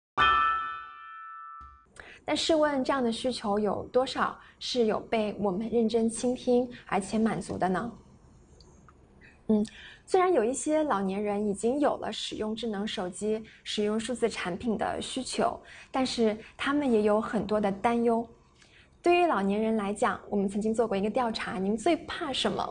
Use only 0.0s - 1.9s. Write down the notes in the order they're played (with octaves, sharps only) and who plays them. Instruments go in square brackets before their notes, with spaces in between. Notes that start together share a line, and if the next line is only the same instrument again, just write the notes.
[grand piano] D6 E6 F#6 A6 D#7 G7